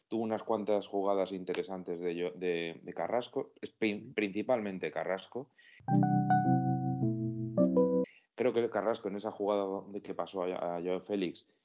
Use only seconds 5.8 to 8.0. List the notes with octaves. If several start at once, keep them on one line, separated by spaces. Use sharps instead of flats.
C3 E3 G3 D4 G5
F#5
F#5
C3 F#3 C4 E4
B2 A3 E4
F#3 C4 E4 D5
B4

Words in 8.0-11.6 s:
Creo que Carrasco en esa jugada donde- que pasó a, a Joao Félix,